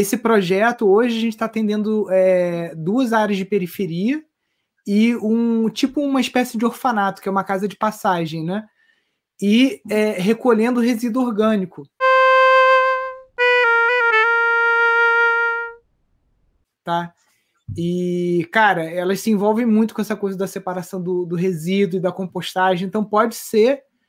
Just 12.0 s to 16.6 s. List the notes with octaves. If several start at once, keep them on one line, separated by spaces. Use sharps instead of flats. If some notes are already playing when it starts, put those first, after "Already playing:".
Already playing: C5
B4
A#4
B4
A#4
A4
A#4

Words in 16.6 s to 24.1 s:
tá? E, cara, elas se envolvem muito com essa coisa da separação do, do resíduo e da compostagem. Então, pode ser